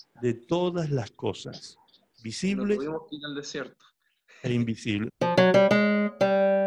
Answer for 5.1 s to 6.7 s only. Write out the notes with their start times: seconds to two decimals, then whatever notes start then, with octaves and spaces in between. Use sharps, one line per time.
5.21 F3
5.37 F#3
5.54 G3
5.71 G#3
6.21 G3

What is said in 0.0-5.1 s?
de todas las cosas, visibles que ir al desierto. e invisibles.